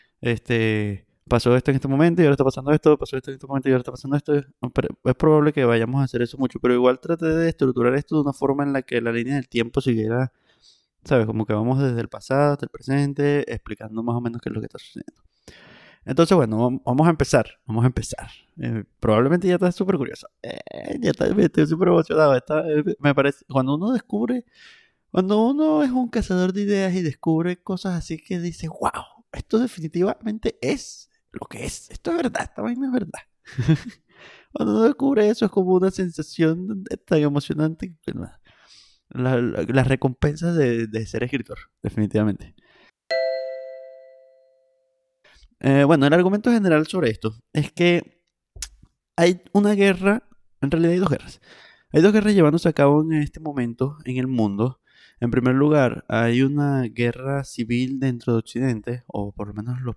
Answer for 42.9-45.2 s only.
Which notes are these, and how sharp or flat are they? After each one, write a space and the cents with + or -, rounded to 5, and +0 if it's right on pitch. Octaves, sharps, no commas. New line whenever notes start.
C5 +0 E5 +0